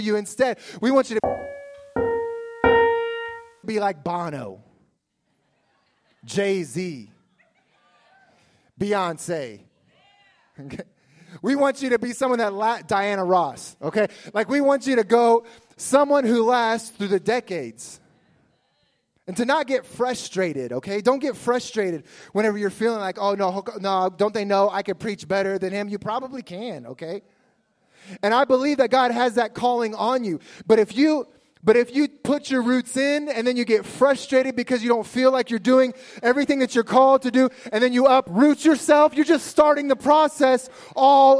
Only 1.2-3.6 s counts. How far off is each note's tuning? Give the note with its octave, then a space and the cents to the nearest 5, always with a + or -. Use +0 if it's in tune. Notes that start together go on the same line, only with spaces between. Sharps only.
C#5 +30
A#4 -15
A#4 -15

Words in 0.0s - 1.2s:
you. Instead, we want you to